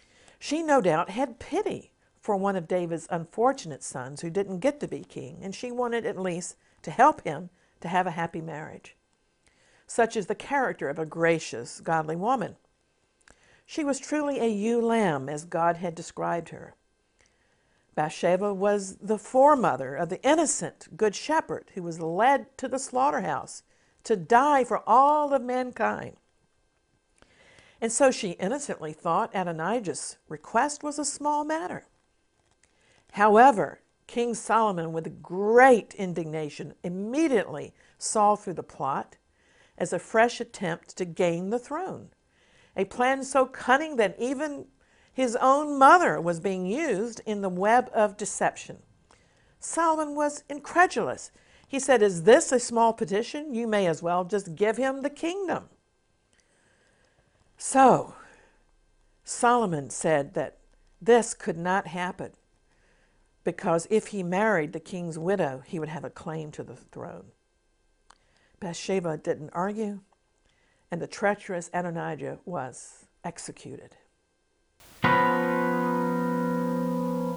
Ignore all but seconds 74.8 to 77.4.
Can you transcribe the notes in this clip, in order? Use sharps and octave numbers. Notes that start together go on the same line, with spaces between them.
F3 B3 C#4 D#4 F4 B4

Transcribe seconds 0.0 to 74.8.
She no doubt had pity for one of David's unfortunate sons who didn't get to be king, and she wanted at least to help him to have a happy marriage. Such is the character of a gracious, godly woman. She was truly a ewe lamb, as God had described her. Bathsheba was the foremother of the innocent good shepherd who was led to the slaughterhouse to die for all of mankind. And so she innocently thought Adonijah's request was a small matter. However, King Solomon, with great indignation, immediately saw through the plot as a fresh attempt to gain the throne. A plan so cunning that even his own mother was being used in the web of deception. Solomon was incredulous. He said, Is this a small petition? You may as well just give him the kingdom. So, Solomon said that this could not happen because if he married the king's widow, he would have a claim to the throne. Bathsheba didn't argue, and the treacherous Adonijah was executed.